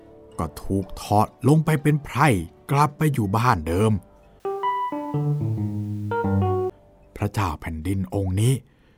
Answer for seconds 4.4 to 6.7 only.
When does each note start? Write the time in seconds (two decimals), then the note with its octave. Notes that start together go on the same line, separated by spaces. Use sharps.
4.45 G4
4.63 B5
4.92 D4
5.14 D3
5.41 A2
5.58 G#2
6.11 A#4
6.24 G2
6.42 F#4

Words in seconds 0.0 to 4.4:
ก็ถูกถอดลงไปเป็นไพร่กลับไปอยู่บ้านเดิม